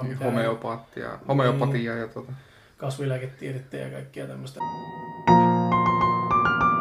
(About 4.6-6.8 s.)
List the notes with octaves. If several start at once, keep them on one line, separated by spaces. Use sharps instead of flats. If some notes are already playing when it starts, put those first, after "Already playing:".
Already playing: A#5
A#2 F3 A#3 F4 A#5
C6
C6
C6
D6
F6
D6